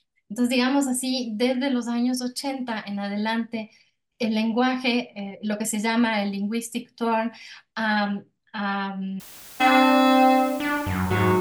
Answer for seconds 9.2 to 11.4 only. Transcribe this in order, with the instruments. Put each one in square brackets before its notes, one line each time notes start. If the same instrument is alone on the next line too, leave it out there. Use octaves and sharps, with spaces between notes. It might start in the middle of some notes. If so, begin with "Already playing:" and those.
[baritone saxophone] C4 [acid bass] D4
[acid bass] D4
F#2
[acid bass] G#2 [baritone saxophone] F#3